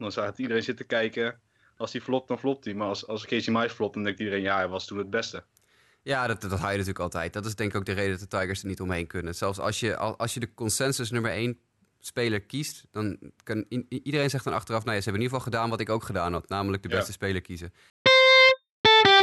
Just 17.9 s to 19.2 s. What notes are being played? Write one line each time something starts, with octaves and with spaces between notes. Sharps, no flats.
C5
A4
G4